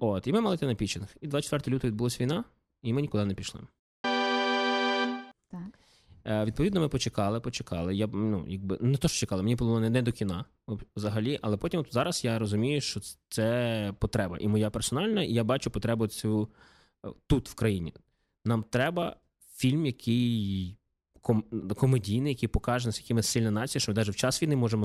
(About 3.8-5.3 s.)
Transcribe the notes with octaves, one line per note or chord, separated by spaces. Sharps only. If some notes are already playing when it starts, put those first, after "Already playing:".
B3 G4 D5 G5